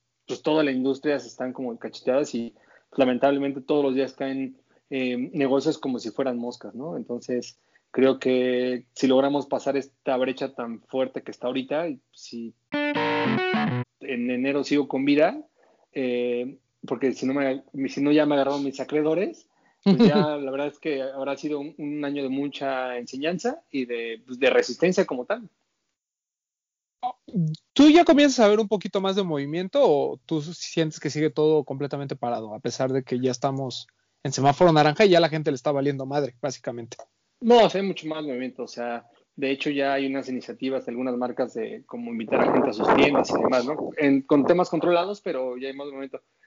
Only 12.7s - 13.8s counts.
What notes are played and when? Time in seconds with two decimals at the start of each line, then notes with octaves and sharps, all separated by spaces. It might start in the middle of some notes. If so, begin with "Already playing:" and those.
12.74 D4
12.95 D4 A#4
13.25 C3 A3
13.37 F#4
13.54 A3 F#5
13.67 E2 B2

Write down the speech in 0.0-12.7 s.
pues toda la industria se están como cacheteadas y lamentablemente todos los días caen eh, negocios como si fueran moscas, ¿no? Entonces creo que si logramos pasar esta brecha tan fuerte que está ahorita, si